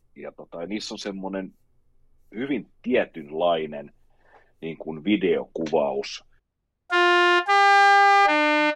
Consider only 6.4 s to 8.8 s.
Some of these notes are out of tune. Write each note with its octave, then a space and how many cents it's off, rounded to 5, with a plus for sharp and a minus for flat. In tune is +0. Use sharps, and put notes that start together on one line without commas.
F4 +15
G4 +35
D4 +40